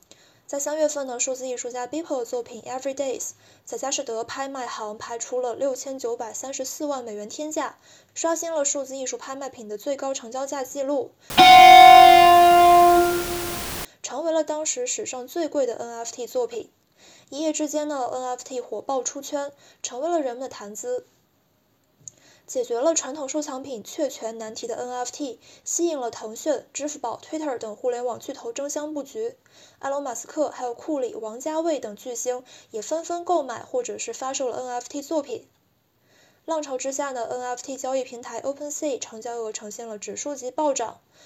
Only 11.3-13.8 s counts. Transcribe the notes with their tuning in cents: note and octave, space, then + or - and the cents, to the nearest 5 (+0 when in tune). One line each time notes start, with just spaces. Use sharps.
F4 +0 F#5 +0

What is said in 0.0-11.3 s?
在三月份呢，数字艺术家 Beeple 的作品 Every Days 在佳士得拍卖行拍出了六千九百三十四万美元天价，刷新了数字艺术拍卖品的最高成交价记录，